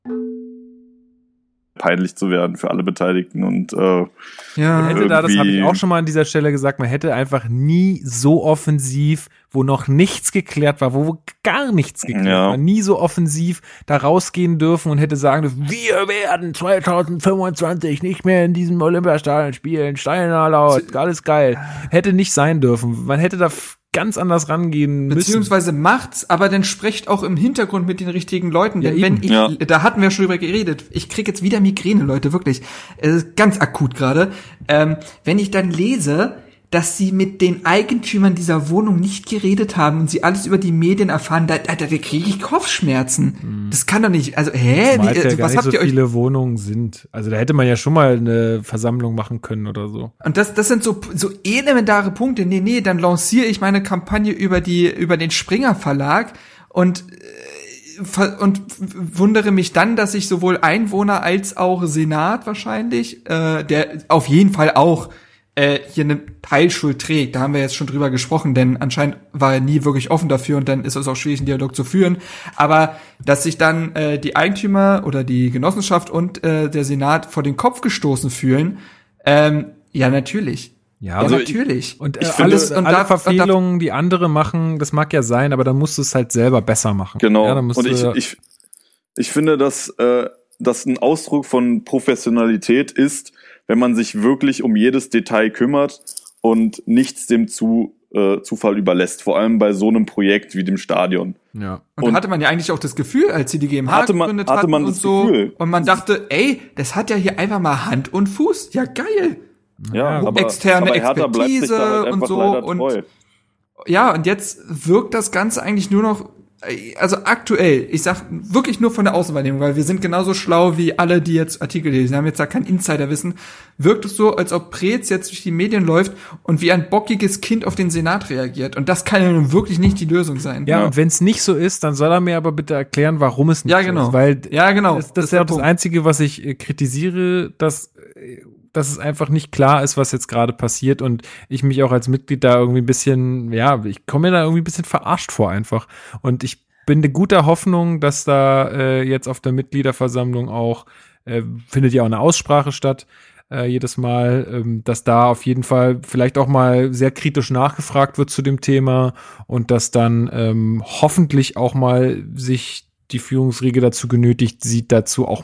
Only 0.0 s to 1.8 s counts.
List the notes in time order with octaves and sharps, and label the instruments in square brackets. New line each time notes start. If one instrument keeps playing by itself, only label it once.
[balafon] B3 A4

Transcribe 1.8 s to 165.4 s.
peinlich zu werden für alle Beteiligten. Und äh, Man Ja. hätte da, das habe ich auch schon mal an dieser Stelle gesagt, man hätte einfach nie so offensiv, wo noch nichts geklärt war, wo gar nichts geklärt Ja. war, nie so offensiv da rausgehen dürfen und hätte sagen dürfen, wir werden 2025 nicht mehr in diesem Olympiastadion spielen, Steiner laut, alles geil. Hätte nicht sein dürfen. Man hätte da ganz anders rangehen müssen. Beziehungsweise macht's, aber dann sprecht auch im Hintergrund mit den richtigen Leuten. Ja, Denn wenn ich, Ja. da hatten wir schon drüber geredet, ich krieg jetzt wieder Migräne, Leute, wirklich. Es ist ganz akut gerade. Ähm, wenn ich dann lese, dass sie mit den Eigentümern dieser Wohnung nicht geredet haben und sie alles über die Medien erfahren, da, da, da kriege ich Kopfschmerzen. Das kann doch nicht, also, hä? Wie, also, was habt so ihr euch viele Wohnungen sind. Also da hätte man ja schon mal eine Versammlung machen können oder so. Und das, das sind so, so elementare Punkte. Nee, nee, dann lanciere ich meine Kampagne über die, über den Springer Verlag und äh, und wundere mich dann, dass sich sowohl Einwohner als auch Senat wahrscheinlich, äh, der auf jeden Fall auch äh, hier eine Teilschuld trägt. Da haben wir jetzt schon drüber gesprochen, denn anscheinend war er nie wirklich offen dafür und dann ist es auch schwierig, einen Dialog zu führen. Aber dass sich dann äh, die Eigentümer oder die Genossenschaft und äh, der Senat vor den Kopf gestoßen fühlen, ähm, ja, natürlich. Ja, also natürlich. Ich, und äh, alles und alle da, Verfehlungen, die andere machen, das mag ja sein, aber dann musst du es halt selber besser machen. Genau. Ja, und ich, ich, ich finde, dass äh, das ein Ausdruck von Professionalität ist, wenn man sich wirklich um jedes Detail kümmert und nichts dem zu, äh, Zufall überlässt, vor allem bei so einem Projekt wie dem Stadion. Ja. Und, und hatte man ja eigentlich auch das Gefühl, als sie die GmbH hatte man, gegründet hatte man und so, Gefühl. und man dachte, ey, das hat ja hier einfach mal Hand und Fuß, ja geil. Ja, aber, externe aber Expertise halt und so und ja, und jetzt wirkt das Ganze eigentlich nur noch also aktuell, ich sag wirklich nur von der Außenwahrnehmung, weil wir sind genauso schlau wie alle, die jetzt Artikel lesen, wir haben jetzt da kein Insiderwissen, wirkt es so, als ob Preetz jetzt durch die Medien läuft und wie ein bockiges Kind auf den Senat reagiert. Und das kann ja nun wirklich nicht die Lösung sein. Ja, ja. und wenn es nicht so ist, dann soll er mir aber bitte erklären, warum es nicht ja, genau. so ist. Weil ja, genau. Das, das ist ja das Einzige, was ich äh, kritisiere, dass äh, dass es einfach nicht klar ist, was jetzt gerade passiert und ich mich auch als Mitglied da irgendwie ein bisschen, ja, ich komme mir da irgendwie ein bisschen verarscht vor einfach. Und ich bin de guter Hoffnung, dass da äh, jetzt auf der Mitgliederversammlung auch, äh, findet ja auch eine Aussprache statt, äh, jedes Mal, ähm, dass da auf jeden Fall vielleicht auch mal sehr kritisch nachgefragt wird zu dem Thema und dass dann ähm, hoffentlich auch mal sich die Führungsriege dazu genötigt sieht, dazu auch